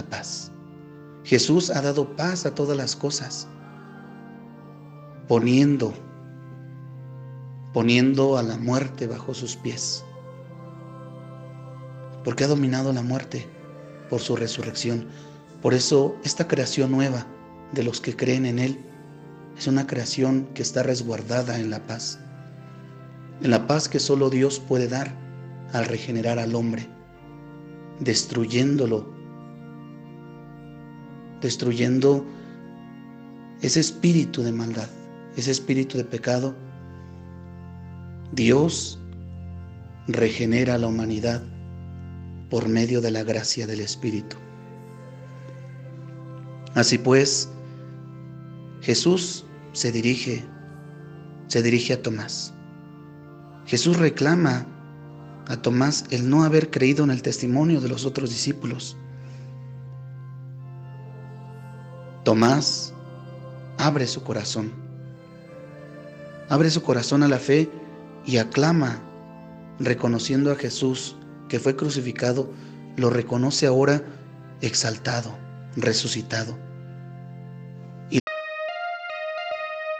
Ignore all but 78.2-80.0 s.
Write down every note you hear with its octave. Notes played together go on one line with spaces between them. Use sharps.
D#5
F5
D#5
F5
D#5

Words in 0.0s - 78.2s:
paz. Jesús ha dado paz a todas las cosas, poniendo, poniendo a la muerte bajo sus pies. Porque ha dominado la muerte por su resurrección. Por eso esta creación nueva de los que creen en Él es una creación que está resguardada en la paz. En la paz que solo Dios puede dar al regenerar al hombre, destruyéndolo destruyendo ese espíritu de maldad, ese espíritu de pecado, Dios regenera la humanidad por medio de la gracia del Espíritu. Así pues, Jesús se dirige, se dirige a Tomás. Jesús reclama a Tomás el no haber creído en el testimonio de los otros discípulos. Tomás abre su corazón, abre su corazón a la fe y aclama, reconociendo a Jesús que fue crucificado, lo reconoce ahora exaltado, resucitado, y